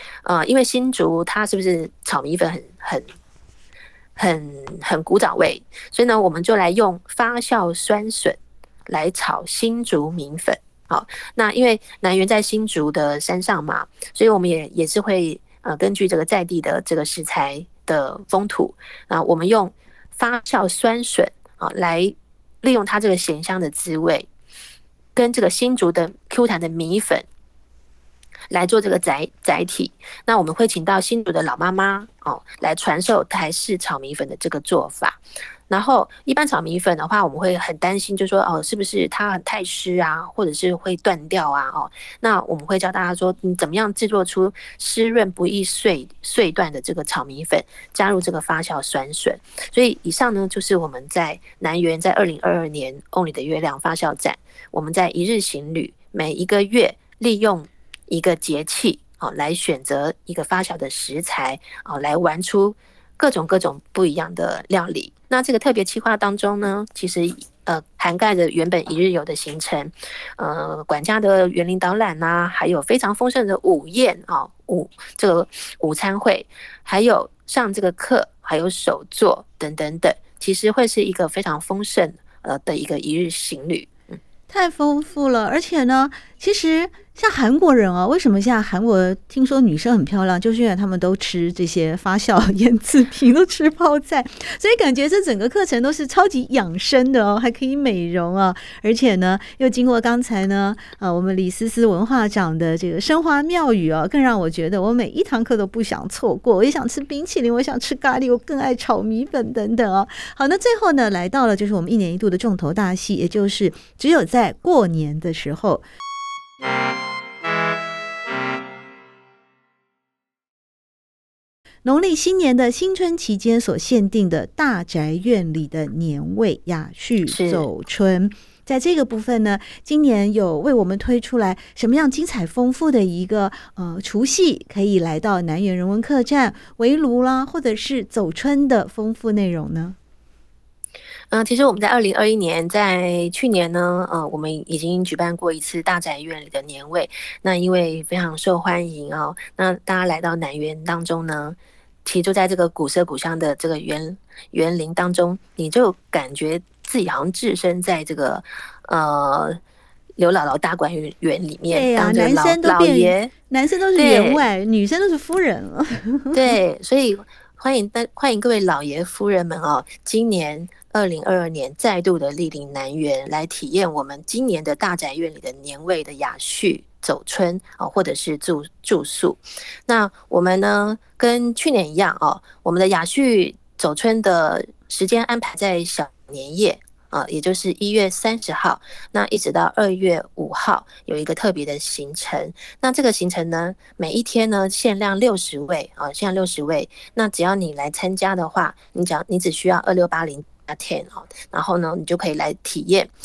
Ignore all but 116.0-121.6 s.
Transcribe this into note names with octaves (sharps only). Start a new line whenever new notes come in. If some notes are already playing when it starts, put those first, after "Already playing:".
Already playing: C#6
C3 G3 A#3 C6
E3 G#3 E5
C3 G3 A#3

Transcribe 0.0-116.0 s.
呃，因为新竹它是不是炒米粉很很很很古早味，所以呢，我们就来用发酵酸笋来炒新竹米粉。好，那因为南园在新竹的山上嘛，所以我们也也是会呃根据这个在地的这个食材的风土啊，我们用发酵酸笋啊来利用它这个咸香的滋味，跟这个新竹的 Q 弹的米粉。来做这个载载体，那我们会请到新竹的老妈妈哦，来传授台式炒米粉的这个做法。然后一般炒米粉的话，我们会很担心，就说哦，是不是它很太湿啊，或者是会断掉啊？哦，那我们会教大家说，你怎么样制作出湿润不易碎碎断的这个炒米粉，加入这个发酵酸笋。所以以上呢，就是我们在南园在二零二二年 Only 的月亮发酵站，我们在一日行旅，每一个月利用。一个节气哦，来选择一个发酵的食材哦，来玩出各种各种不一样的料理。那这个特别企划当中呢，其实呃涵盖着原本一日游的行程，呃管家的园林导览呐，还有非常丰盛的午宴啊午这个午餐会，还有上这个课，还有手作等等等，其实会是一个非常丰盛呃的一个一日行旅。嗯，太丰富了，而且呢，其实。像韩国人啊，为什么现在韩国听说女生很漂亮，就是因为他们都吃这些发酵腌制品，都吃泡菜，所以感觉这整个课程都是超级养生的哦，还可以美容啊，而且呢，又经过刚才呢，呃，我们李思思文化长的这个生花妙语啊，更让我觉得我每一堂课都不想错过。我也想吃冰淇淋，我想吃咖喱，我更爱炒米粉等等哦。好，那最后呢，来到了就是我们一年一度的重头大戏，也就是只有在过年的时候。